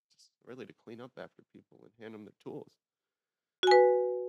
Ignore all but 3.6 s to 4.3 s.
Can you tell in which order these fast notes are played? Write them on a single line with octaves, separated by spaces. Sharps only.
F#4 G#5 B4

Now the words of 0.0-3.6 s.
really to clean up after people and hand them their tools.